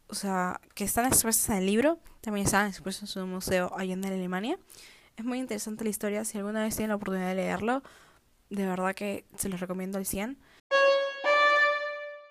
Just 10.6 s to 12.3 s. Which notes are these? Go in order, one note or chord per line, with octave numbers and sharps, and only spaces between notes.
C#5
D5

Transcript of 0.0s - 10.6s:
o sea, que están expuestas en el libro, también están expuestas en su museo allá en Alemania. Es muy interesante la historia, si alguna vez tienen la oportunidad de leerlo, de verdad que se los recomiendo al 100.